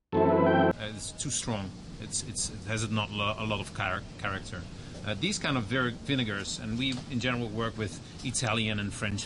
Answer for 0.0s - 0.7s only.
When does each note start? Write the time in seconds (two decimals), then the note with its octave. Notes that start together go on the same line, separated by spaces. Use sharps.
0.12 F#2 E3 A3 C4 E4 A4
0.29 B4
0.46 G5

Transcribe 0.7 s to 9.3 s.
Uh, it's too strong. It's, it's, it has not lo- a lot of char- character. Uh, these kind of ver- vinegars, and we in general work with Italian and French